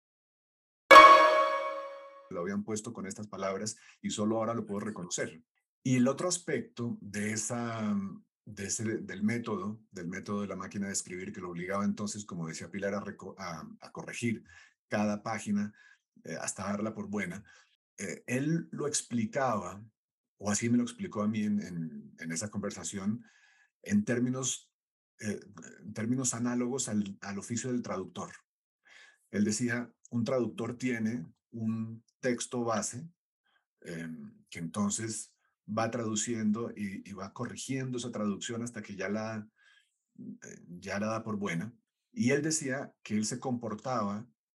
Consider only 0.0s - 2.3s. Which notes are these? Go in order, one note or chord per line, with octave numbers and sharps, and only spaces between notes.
C#5 D#5 C#6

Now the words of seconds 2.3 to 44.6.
lo habían puesto con estas palabras y solo ahora lo puedo reconocer. Y el otro aspecto de esa, de ese, del método, del método de la máquina de escribir, que lo obligaba entonces, como decía Pilar, a, a, corregir cada página eh, hasta darla por buena, eh, él lo explicaba o así me lo explicó a mí en, esa conversación, en términos, eh, términos análogos al, al, oficio del traductor. Él decía, un traductor tiene un texto base em, que entonces va traduciendo y, y, va corrigiendo esa traducción hasta que ya la, eh, ya la da por buena. Y él decía que él se comportaba